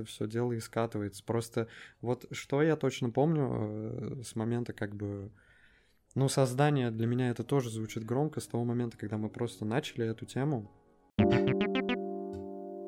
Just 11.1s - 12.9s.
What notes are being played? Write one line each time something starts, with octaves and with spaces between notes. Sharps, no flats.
G#2 G3 D4 F4
B2
C3
G#3
C4
B3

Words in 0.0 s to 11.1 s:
все дело и скатывается. Просто вот что я точно помню э, с момента как бы ну, создание для меня это тоже звучит громко с того момента, когда мы просто начали эту тему.